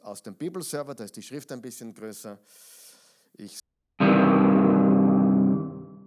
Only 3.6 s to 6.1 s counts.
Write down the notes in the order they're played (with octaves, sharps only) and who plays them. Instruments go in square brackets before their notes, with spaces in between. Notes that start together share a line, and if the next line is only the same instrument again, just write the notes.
[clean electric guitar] G2 C3 D#3 E3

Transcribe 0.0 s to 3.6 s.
aus dem Bibelserver, da ist die Schrift ein bisschen größer. Ich